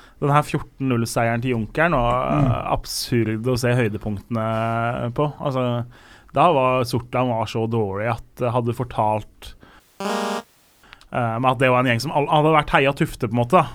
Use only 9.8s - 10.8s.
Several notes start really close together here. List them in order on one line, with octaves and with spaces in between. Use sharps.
G3 G#3 A#3